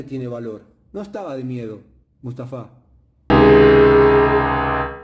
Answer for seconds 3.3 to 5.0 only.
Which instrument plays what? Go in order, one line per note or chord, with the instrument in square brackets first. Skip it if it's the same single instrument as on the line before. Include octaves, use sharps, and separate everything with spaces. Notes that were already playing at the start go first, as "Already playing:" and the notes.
Already playing: [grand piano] C#2 C3 D#3 G#3
[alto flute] G#4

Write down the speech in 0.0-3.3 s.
tiene valor. No estaba de miedo, Mustafa.